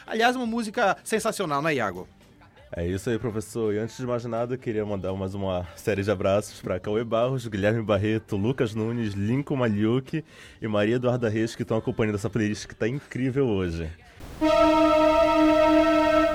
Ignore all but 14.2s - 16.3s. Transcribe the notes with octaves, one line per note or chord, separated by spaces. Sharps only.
D#4 E5